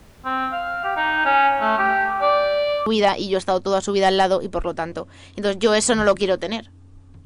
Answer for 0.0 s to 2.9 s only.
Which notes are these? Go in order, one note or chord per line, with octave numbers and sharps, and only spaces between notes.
C4
F5
G4
D#4
C#4
A3
G4
D5